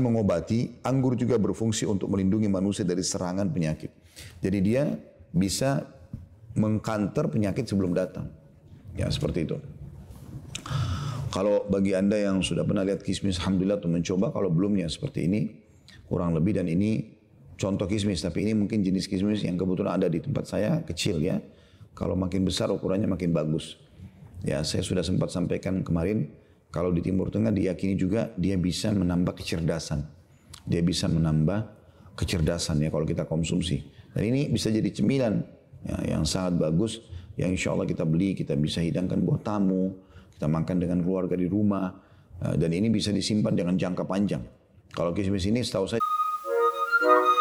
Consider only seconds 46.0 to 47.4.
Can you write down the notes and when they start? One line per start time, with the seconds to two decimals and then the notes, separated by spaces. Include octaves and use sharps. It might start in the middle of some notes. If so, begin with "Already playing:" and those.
Already playing: D#6
46.44 F4 A#4 C#5
46.59 D#6
46.71 D#6
46.86 F6
46.99 D#4 F#4 B4 F6
47.06 D#6
47.14 C#6
47.21 D#6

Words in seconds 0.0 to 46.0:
mengobati, anggur juga berfungsi untuk melindungi manusia dari serangan penyakit. Jadi dia bisa mengkanter penyakit sebelum datang. Ya seperti itu. Kalau bagi anda yang sudah pernah lihat kismis, alhamdulillah tuh mencoba. Kalau belumnya seperti ini, kurang lebih dan ini contoh kismis. Tapi ini mungkin jenis kismis yang kebetulan ada di tempat saya kecil ya. Kalau makin besar ukurannya makin bagus. Ya, saya sudah sempat sampaikan kemarin, kalau di Timur Tengah diyakini juga dia bisa menambah kecerdasan. Dia bisa menambah kecerdasan ya kalau kita konsumsi. Dan ini bisa jadi cemilan ya, yang sangat bagus, yang insya Allah kita beli, kita bisa hidangkan buat tamu, kita makan dengan keluarga di rumah, ya, dan ini bisa disimpan dengan jangka panjang. Kalau kismis ini setahu saya